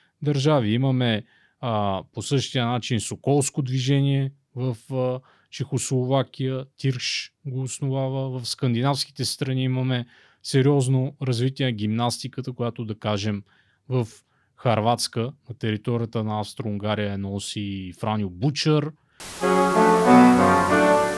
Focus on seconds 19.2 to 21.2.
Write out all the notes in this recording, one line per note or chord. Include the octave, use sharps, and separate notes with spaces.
F#3 C#4 G#4
F3 A3 D4
B2 F#3 B3
F#2 C#3 F3
A2 F#3 A3 D4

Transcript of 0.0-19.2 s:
държави. Имаме а, по същия начин Соколско движение в а, Чехословакия, Тирш го основава. В скандинавските страни имаме сериозно развитие на гимнастиката, която да кажем в Харватска, на територията на Австро-Унгария носи Франио Бучър.